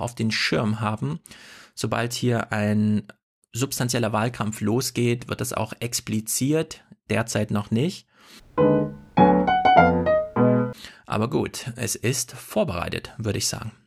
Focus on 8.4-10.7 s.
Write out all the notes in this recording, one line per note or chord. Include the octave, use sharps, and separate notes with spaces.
D#2 D3 G#3 B4
D2 D3 F#3 B3 G#5
F#5
F#5
F2 F3 B3 F5
D#5
B2 G#3 B3 B4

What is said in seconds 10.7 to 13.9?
Aber gut, es ist vorbereitet, würde ich sagen.